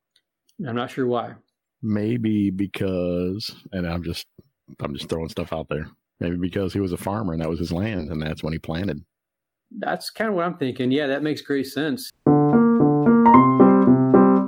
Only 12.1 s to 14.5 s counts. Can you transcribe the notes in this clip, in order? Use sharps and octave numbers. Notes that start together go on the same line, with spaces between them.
D3
A#3
D3
A#3
A#5
C3 C6
G3 C4
C3
G3 C4